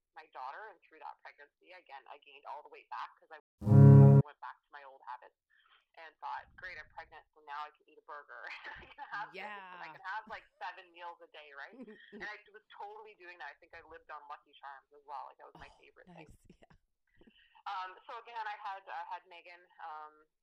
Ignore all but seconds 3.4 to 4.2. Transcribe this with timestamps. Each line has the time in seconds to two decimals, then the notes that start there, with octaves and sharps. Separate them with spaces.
3.63 G#2 C#3